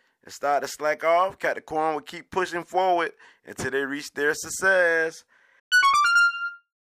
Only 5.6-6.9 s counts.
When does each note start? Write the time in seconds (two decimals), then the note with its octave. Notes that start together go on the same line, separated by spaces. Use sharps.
5.72 F#6
5.83 C#6
5.94 D6
6.04 F6
6.15 F6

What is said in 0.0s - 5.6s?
and start to slack off, Capricorn will keep pushing forward until they reach their success.